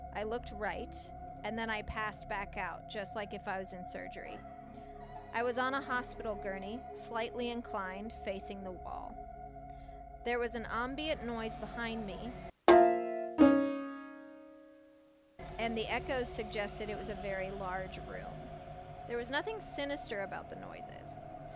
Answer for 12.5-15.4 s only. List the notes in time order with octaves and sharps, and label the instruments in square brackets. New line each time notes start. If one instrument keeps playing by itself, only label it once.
[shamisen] F3 A#3 [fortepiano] F4 E5
[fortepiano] C#4 D#4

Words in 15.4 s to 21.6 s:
and the echoes suggested it was a very large room. There was nothing sinister about the noises.